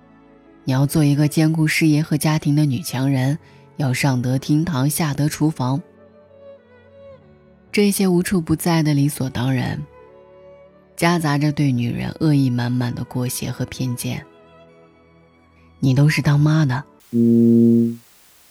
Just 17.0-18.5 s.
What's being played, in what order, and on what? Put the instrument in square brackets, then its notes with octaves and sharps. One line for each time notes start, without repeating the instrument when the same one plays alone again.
[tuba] A#2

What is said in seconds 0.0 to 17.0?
：“你要做一个兼顾事业和家庭的女强人，要上得厅堂，下得厨房。”这些无处不在的理所当然，夹杂着对女人恶意满满的裹挟和偏见。你都是当妈的。